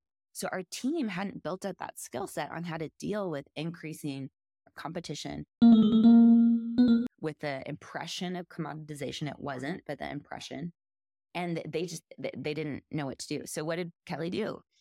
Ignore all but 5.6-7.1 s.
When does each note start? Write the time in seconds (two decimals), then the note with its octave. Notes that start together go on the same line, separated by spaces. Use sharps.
5.62 A#3
5.72 A3
5.82 G#3
5.92 A3
6.04 A#3
6.78 B3
6.88 A#3